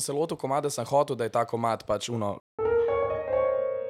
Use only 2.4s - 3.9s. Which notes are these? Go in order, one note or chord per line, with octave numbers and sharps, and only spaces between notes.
A4
A#4
C#5
C#5
D#5
C5
C#5